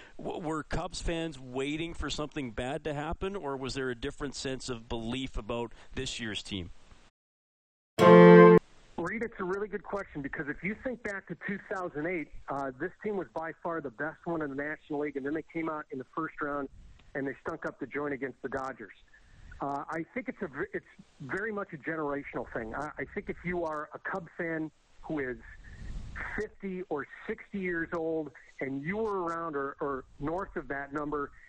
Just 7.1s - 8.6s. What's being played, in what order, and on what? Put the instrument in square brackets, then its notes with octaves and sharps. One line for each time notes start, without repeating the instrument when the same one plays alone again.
[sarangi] F3 [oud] A3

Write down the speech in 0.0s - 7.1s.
W- were Cubs fans waiting for something bad to happen, or was there a different sense of belief about this year's team?